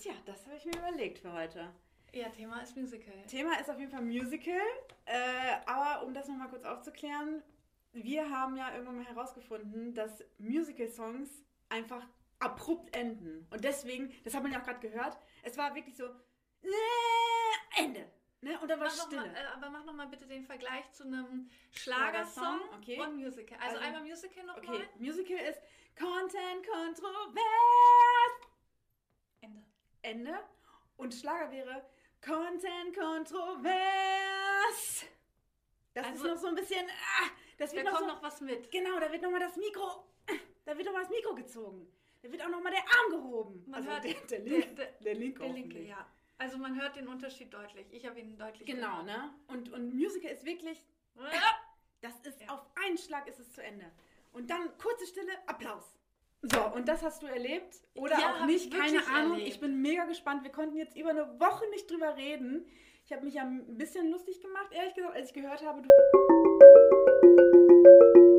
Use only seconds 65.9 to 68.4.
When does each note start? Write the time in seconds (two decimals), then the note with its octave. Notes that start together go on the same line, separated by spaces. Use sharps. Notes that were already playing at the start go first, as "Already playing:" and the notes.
Already playing: C#5
65.98 C5
66.14 G4
66.29 E4
66.45 G4
66.61 C#5
66.75 A#4
66.92 G4
67.07 C5
67.23 F4
67.38 C5
67.53 F4
67.69 F4
67.85 C#5
68.01 A#4
68.15 F4